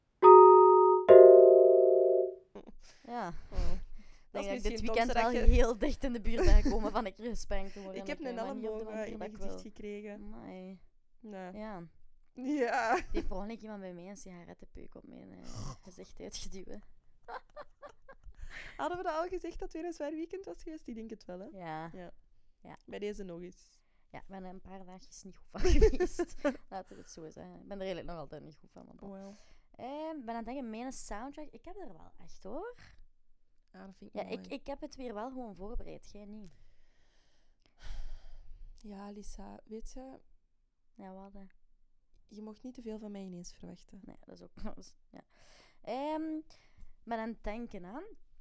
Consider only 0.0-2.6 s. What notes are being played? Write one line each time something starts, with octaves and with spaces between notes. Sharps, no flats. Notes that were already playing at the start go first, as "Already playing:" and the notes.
F#4 G#4 A#5 D#6
F#4 G4 A#4 C5 D#5 E5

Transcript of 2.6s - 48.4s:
Ja. oh. Ik denk dat ik dit weekend wel je- heel dicht in de buurt ben gekomen van keer gespankt te worden. Ik heb een elleboog in mijn ik gezicht gekregen. Amai. Ja. Ja. Ja. Die heeft per ongeluk iemand bij mij een sigarettenpeuk op mijn eh, gezicht uitgeduwd. Hadden we dat al gezegd dat het weer een zwaar weekend was geweest? Ik denk het wel, hè? Ja. Ja. Ja. Bij deze nog eens. Ja, ik ben een paar dagjes niet goed van geweest. Laten we het zo zeggen. Ik ben er eigenlijk nog altijd niet goed van. maar. Eh, Ik ben aan het denken, mijn soundtrack, ik heb er wel echt hoor. Ah, dat vind ik Ja, mooi. ik, ik heb het weer wel gewoon voorbereid, jij niet. Ja, Lisa, weet je, Ja, wat hè? je mocht niet te veel van mij ineens verwachten. Nee, dat is ook ja. Ik ben aan het denken aan.